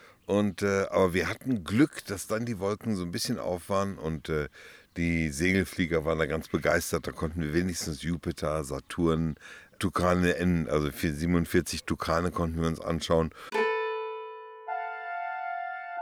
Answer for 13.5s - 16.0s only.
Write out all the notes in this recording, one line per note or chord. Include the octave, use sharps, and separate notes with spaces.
A4 B4
F5 F#5 A5